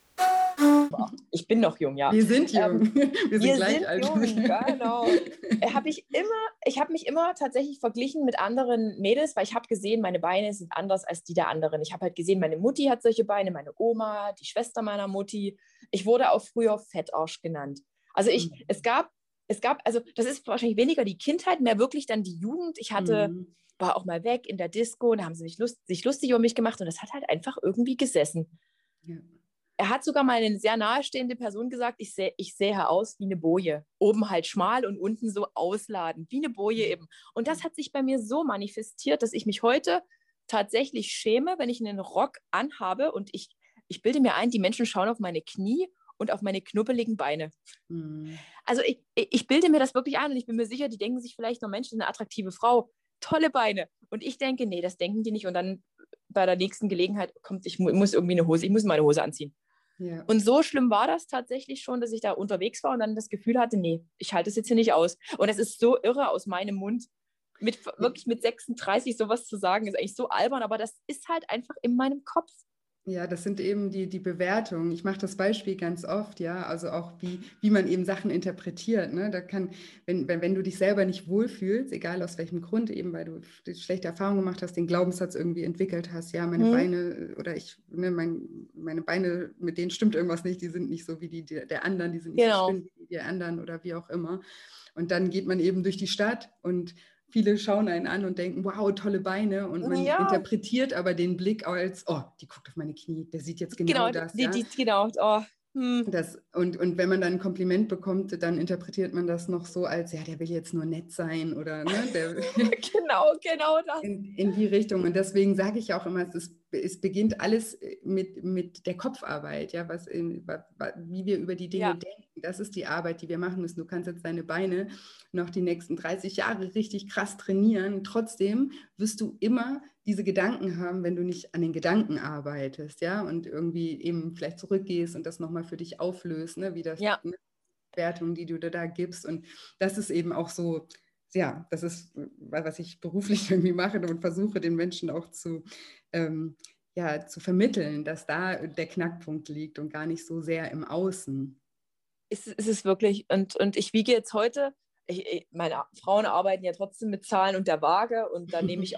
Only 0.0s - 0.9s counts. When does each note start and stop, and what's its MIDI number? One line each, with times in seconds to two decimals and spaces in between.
0.19 0.45 78
0.59 0.80 62